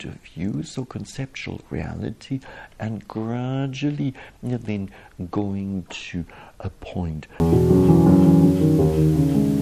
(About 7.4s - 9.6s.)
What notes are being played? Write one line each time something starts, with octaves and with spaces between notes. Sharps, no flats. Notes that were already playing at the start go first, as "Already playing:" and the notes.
Already playing: E2
B2
F#2
E3
F#2
E3
F#2
D#3
D#2
D#3
C#3
G#3